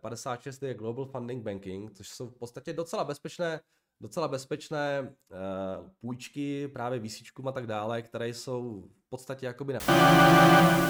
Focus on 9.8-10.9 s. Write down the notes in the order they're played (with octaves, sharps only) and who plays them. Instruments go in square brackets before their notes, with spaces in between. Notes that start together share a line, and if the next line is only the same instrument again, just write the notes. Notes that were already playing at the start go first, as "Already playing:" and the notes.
[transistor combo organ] C#3 E3 F3 D5 F#5 G5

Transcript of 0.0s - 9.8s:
56 je Global Funding Banking, což jsou v podstatě docela bezpečné, docela bezpečné uh, půjčky právě výsíčkům a tak dále, které jsou v podstatě jakoby na